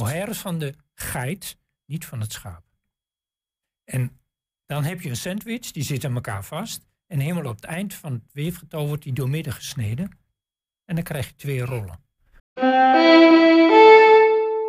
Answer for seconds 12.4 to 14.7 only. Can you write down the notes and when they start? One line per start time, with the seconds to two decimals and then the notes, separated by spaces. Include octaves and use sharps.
12.59 C4
12.97 E4
13.34 E4
13.73 A4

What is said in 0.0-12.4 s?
Mohair is van de geit, niet van het schaap. En dan heb je een sandwich, die zit aan elkaar vast. En helemaal op het eind van het weefgetouw wordt die doormidden gesneden. En dan krijg je twee rollen.